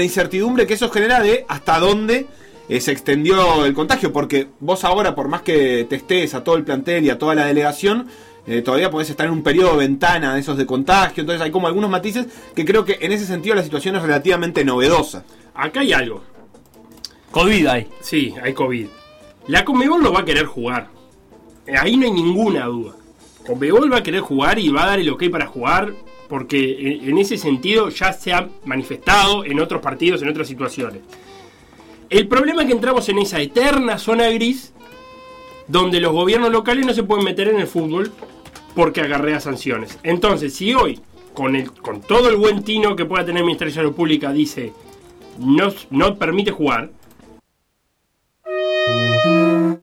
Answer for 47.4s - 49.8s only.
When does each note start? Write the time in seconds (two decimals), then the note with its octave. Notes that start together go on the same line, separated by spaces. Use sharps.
48.47 F#4 D#5
48.87 A#2
49.24 F3 E4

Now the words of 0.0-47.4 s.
la incertidumbre que eso genera de hasta dónde eh, se extendió el contagio. Porque vos ahora, por más que testes a todo el plantel y a toda la delegación, eh, todavía podés estar en un periodo de ventana de esos de contagio. Entonces hay como algunos matices que creo que en ese sentido la situación es relativamente novedosa. Acá hay algo. COVID hay. Sí, hay COVID. La Conmebol lo va a querer jugar. Eh, Ahí no hay ninguna duda. Conmebol va a querer jugar y va a dar el ok para jugar porque en en ese sentido ya se ha manifestado en otros partidos, en otras situaciones. El problema es que entramos en esa eterna zona gris donde los gobiernos locales no se pueden meter en el fútbol porque acarrea sanciones. Entonces, si hoy, con, el, con todo el buen tino que pueda tener Salud Pública, dice no, no permite jugar,